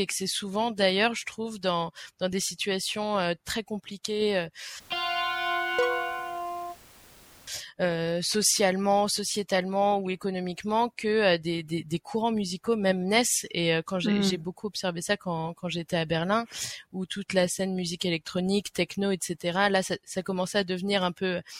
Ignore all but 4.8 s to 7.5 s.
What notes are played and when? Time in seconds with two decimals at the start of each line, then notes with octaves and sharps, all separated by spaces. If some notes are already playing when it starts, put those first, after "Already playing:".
4.93 F4 F#5
5.78 B4 C#6